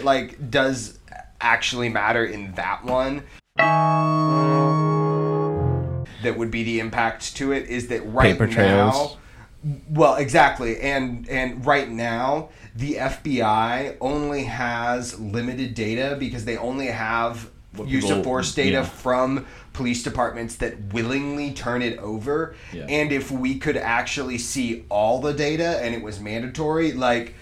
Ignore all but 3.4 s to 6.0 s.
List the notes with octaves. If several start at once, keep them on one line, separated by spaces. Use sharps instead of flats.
D#3 D#4 E5 G#5 C#6
C#3
C#2 G#4
F2 C3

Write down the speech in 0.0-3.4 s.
like does actually matter in that one